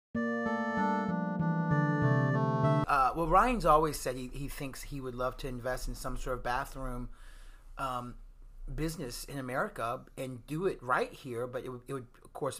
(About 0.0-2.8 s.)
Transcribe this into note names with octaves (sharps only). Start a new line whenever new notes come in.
A#3 D5
A3 A4
G3 D4
F3 D4
E3 D4
D3 D5
C3 A3
A3
D3 E5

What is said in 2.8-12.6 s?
Uh, well, Ryan's always said he, he thinks he would love to invest in some sort of bathroom um, business in America and do it right here, but it would, it would of course